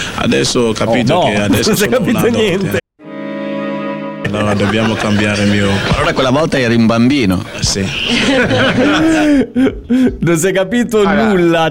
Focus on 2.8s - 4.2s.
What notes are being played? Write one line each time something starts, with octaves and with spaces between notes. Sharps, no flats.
D#3 G#3 C#4 E4